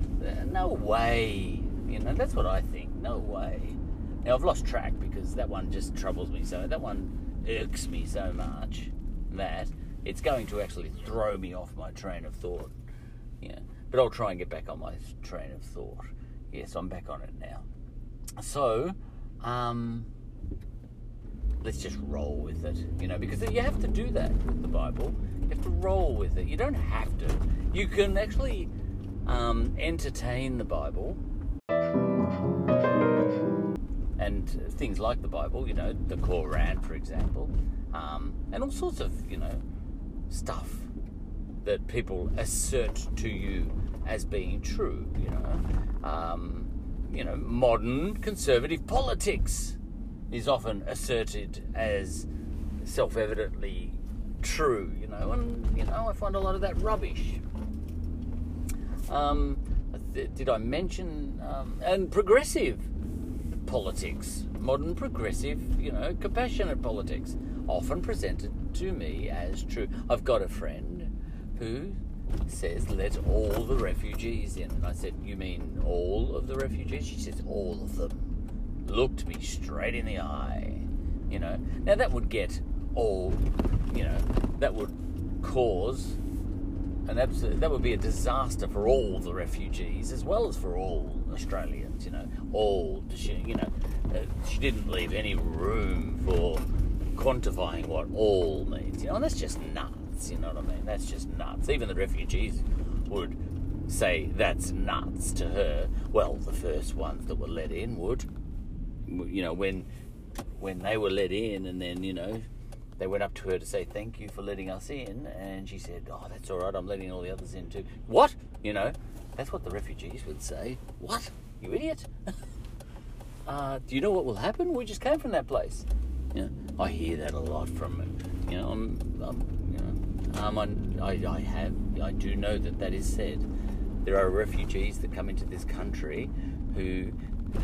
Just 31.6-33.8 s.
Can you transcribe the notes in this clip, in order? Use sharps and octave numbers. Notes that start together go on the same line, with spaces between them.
E2 D5 E5
B2 G3 C4
F#2
C#3 F3
B2 C#5 D#5
C5 D5
G3 B3 D#4
A#4 C5
G#2 B4 C#5
E3 G3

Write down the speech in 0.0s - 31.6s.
No way. You know, that's what I think. No way. Now, I've lost track because that one just troubles me so. That one irks me so much that it's going to actually throw me off my train of thought. Yeah. But I'll try and get back on my train of thought. Yes, I'm back on it now. So, um, let's just roll with it, you know, because you have to do that with the Bible. You have to roll with it. You don't have to. You can actually um, entertain the Bible